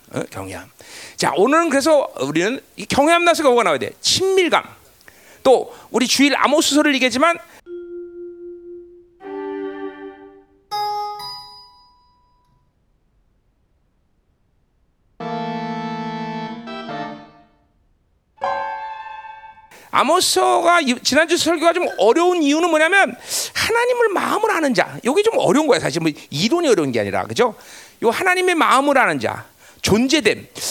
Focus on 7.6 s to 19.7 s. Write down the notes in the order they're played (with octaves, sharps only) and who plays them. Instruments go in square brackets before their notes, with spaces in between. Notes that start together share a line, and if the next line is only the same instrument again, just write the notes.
[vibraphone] F4
[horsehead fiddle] D4 G4
[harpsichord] G#4
B5
[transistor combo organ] E3 A3 [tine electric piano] A#3
[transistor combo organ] E4 G4 E5
[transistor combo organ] D#3 A3 [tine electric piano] D4 D5 F5
[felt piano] C#5 G5 C6 [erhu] A5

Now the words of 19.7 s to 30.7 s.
아모스가 지난주 설교가 좀 어려운 이유는 뭐냐면 하나님을 마음을 아는 자. 이게 좀 어려운 거야. 사실 뭐 이론이 어려운 게 아니라 그죠? 요 하나님의 마음을 아는 자. 존재됨.